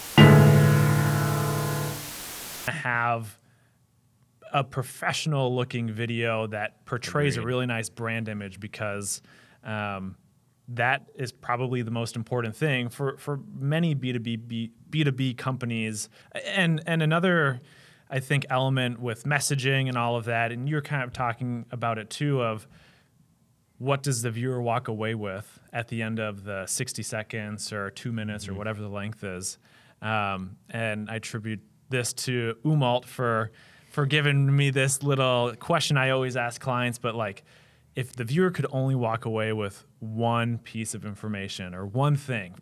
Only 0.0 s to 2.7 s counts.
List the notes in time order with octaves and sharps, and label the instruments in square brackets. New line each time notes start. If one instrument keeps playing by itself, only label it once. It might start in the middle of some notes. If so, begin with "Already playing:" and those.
[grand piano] G1 A2 D3 G#3 B6 F7